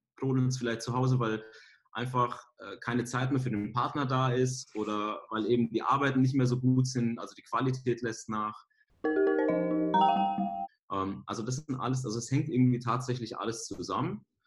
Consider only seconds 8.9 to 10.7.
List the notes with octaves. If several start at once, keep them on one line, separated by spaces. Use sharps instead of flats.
D#4 A#4
G4
D#4 A#4
C5
F3 D#5
D#4
G3 A#5
G5
F5
G3 G5
G3